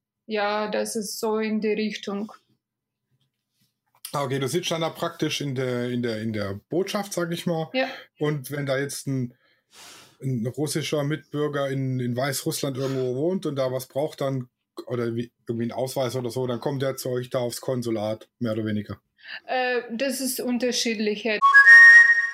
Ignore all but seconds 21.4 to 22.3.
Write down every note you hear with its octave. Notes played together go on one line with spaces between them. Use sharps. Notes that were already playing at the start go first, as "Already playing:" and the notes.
C#6
G#6
A#6